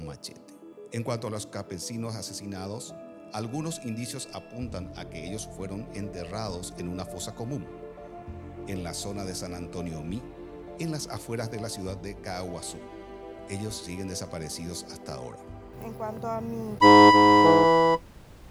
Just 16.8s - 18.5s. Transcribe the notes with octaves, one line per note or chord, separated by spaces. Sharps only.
G#2 B5
G#2
E3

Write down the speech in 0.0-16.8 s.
machete. En cuanto a los campesinos asesinados, algunos indicios apuntan a que ellos fueron enterrados en una fosa común, en la zona de San Antonio Mí, en las afueras de la ciudad de Caguazú. Ellos siguen desaparecidos hasta ahora. En cuanto a mi